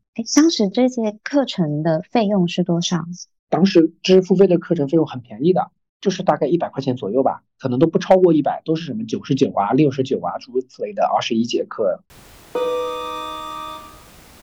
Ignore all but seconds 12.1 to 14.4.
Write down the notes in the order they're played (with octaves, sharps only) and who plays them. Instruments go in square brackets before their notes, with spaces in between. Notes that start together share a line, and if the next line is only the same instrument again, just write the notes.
[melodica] D#4 D6 D#6 [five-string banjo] B4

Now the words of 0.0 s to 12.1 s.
哎，当时这些课程的费用是多少？当时知识付费的课程费用很便宜的。就是大概一百块钱左右吧，可能都不超过一百，都是什么九十九啊、六十九啊，诸如此类的，二十一节课。